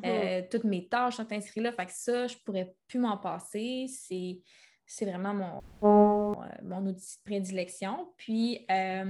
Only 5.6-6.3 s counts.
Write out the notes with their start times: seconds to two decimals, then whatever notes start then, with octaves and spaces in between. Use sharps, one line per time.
5.83 G#3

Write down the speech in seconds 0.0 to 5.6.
Euh, toutes mes tâches sont inscrites là. Fait que ça, je ne pourrais plus m'en passer. C'est, vraiment